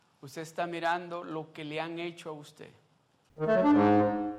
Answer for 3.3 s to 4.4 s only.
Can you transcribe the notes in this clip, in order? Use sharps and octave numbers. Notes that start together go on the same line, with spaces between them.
D#3
A3
F#3
D4
G#2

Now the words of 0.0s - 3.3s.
usted está mirando lo que le han hecho a usted,